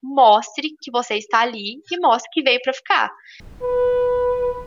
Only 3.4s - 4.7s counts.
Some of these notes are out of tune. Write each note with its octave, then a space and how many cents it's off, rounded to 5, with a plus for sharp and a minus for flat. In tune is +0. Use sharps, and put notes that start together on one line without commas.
B4 +0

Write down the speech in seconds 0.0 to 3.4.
Mostre que você está ali e mostre que veio para ficar.